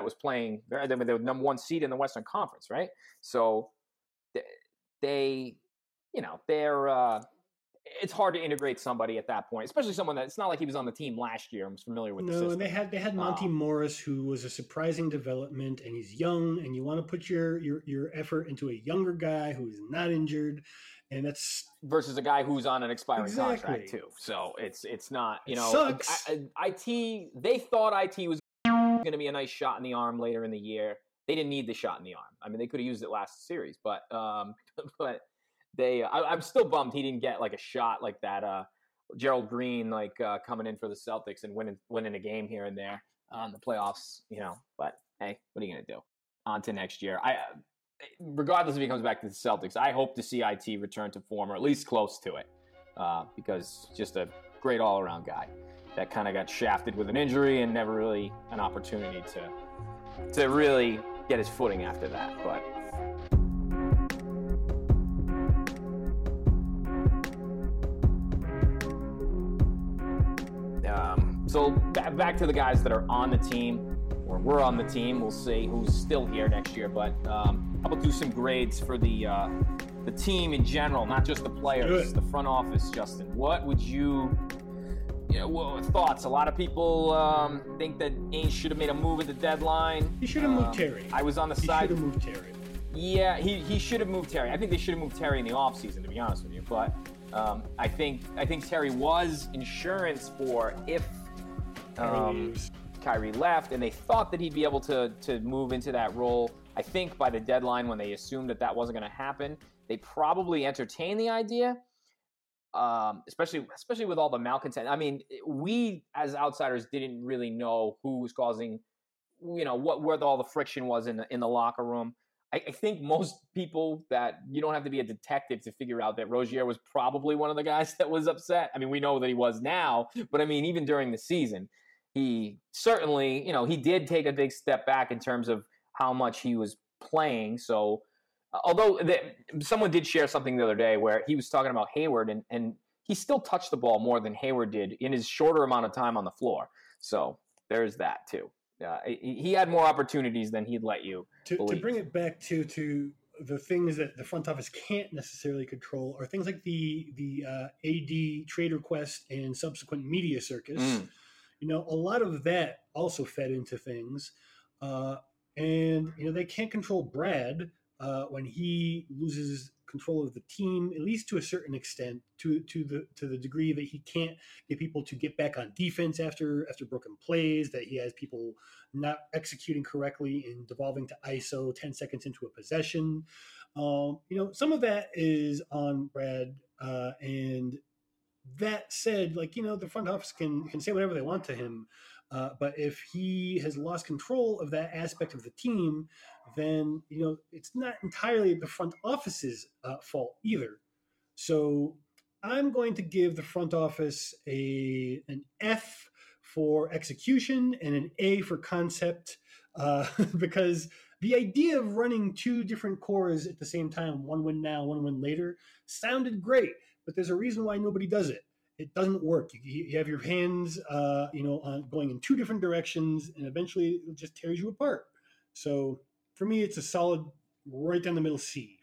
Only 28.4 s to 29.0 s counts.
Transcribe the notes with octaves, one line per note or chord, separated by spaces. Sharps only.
A#3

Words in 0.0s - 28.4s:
was playing. They're, they're the number one seed in the Western Conference, right? So th- they, you know, they're. Uh, it's hard to integrate somebody at that point, especially someone that it's not like he was on the team last year was familiar with. No, the and they had they had Monte um, Morris, who was a surprising development, and he's young, and you want to put your your your effort into a younger guy who is not injured, and that's versus a guy who's on an expiring exactly. contract too. So it's it's not you know sucks. I, I, IT they thought IT was